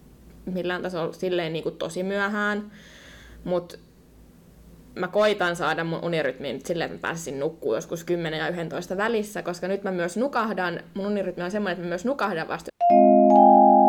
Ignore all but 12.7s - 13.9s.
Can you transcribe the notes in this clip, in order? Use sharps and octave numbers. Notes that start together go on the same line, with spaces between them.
F5
G#3 C4 F4 D#5
G#5
G5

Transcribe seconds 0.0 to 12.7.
millään tasolla silleen niin kuin tosi myöhään. Mutta mä koitan saada mun unirytmin nyt silleen, että mä pääsisin nukkuu joskus 10 ja 11 välissä, koska nyt mä myös nukahdan, mun unirytmi on semmoinen, että mä myös nukahdan vasta